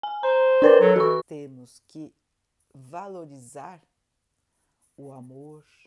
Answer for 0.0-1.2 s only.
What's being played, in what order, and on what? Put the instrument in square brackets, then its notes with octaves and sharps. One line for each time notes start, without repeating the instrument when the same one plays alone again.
[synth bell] G#5
[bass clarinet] C5 [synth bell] A#5
[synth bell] D4 A#4 B4 [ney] D5
[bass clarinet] F#3 [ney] A4
[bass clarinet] E3 [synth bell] F#4 C#6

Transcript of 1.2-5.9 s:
temos que valorizar o amor,